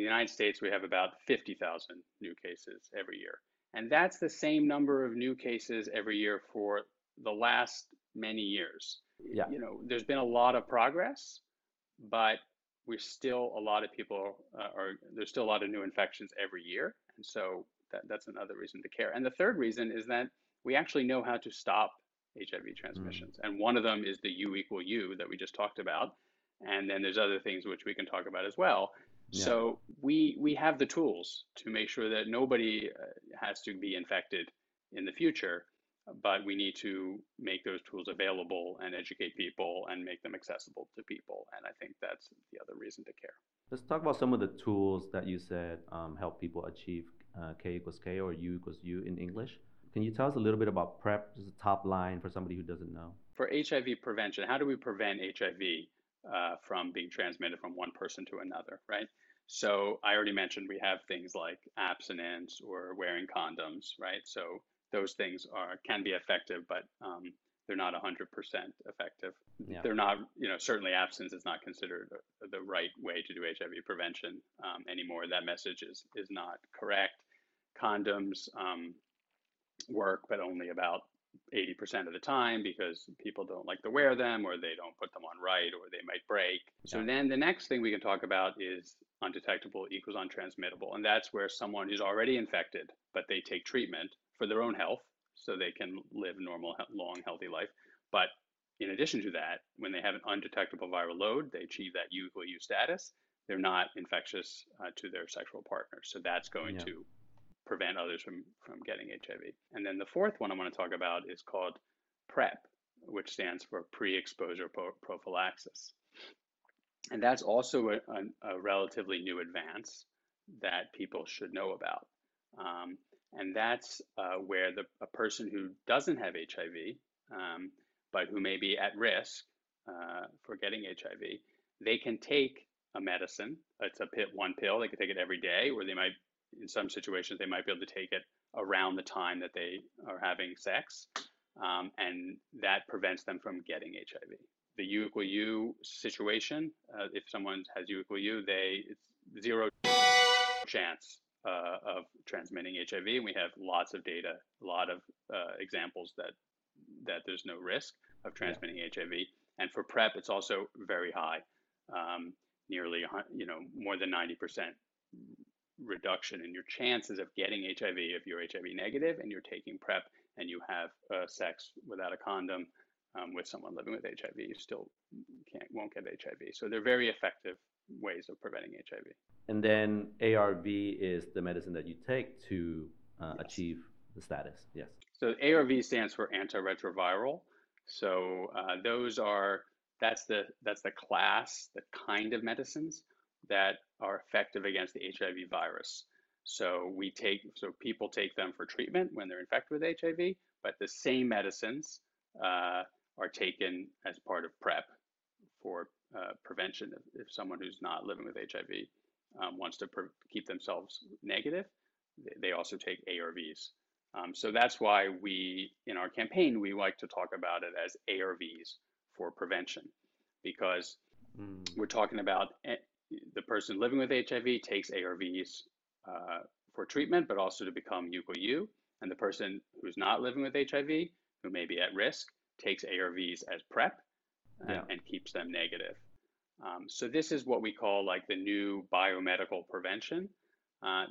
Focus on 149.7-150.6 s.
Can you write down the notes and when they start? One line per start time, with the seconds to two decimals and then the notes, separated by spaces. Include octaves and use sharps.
149.85 B4 F#5 D6